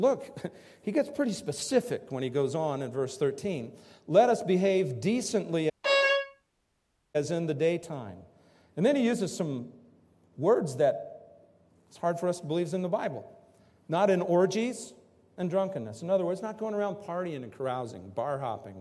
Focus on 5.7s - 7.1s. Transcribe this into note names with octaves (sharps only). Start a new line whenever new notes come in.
C#5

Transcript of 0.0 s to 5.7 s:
look, he gets pretty specific when he goes on in verse 13. Let us behave decently